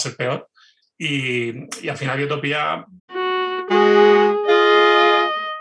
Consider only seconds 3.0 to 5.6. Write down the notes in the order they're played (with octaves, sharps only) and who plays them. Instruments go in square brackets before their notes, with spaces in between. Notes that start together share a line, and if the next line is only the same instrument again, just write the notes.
[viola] F#4
[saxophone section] G#3 F#4 [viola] G#4
[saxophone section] F4 G#4 [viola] D#5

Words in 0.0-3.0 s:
ser peor y, al final Biotopía